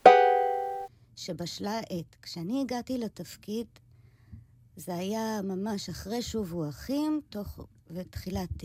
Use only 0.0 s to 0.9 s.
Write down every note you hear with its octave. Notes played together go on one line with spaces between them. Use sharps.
G4 G#4 B4 F#5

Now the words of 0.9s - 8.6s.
שבשלה העת. כשאני הגעתי לתפקיד, זה היה ממש אחרי שובו אחים, תוך ותחילת